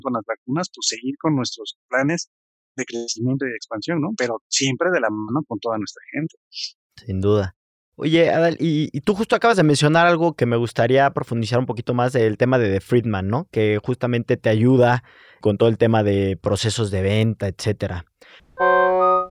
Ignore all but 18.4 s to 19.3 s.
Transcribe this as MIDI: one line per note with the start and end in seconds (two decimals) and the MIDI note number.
18.60 19.19 54
18.60 18.86 72
19.01 19.20 87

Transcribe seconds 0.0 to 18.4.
con las vacunas, pues seguir con nuestros planes de crecimiento y de expansión, ¿no? Pero siempre de la mano con toda nuestra gente. Sin duda. Oye, Adal, y, tú justo acabas de mencionar algo que me gustaría profundizar un poquito más del tema de The Friedman, ¿no? Que justamente te ayuda con todo el tema de procesos de venta, etcétera.